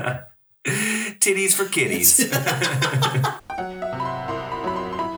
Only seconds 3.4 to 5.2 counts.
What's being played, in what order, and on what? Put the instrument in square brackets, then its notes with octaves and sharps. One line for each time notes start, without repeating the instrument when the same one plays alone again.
[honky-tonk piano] G5
F#3 F#5
E5
C3
B5
C6
C2 C6
B5
F#3 B5
C6
C6
E4 B5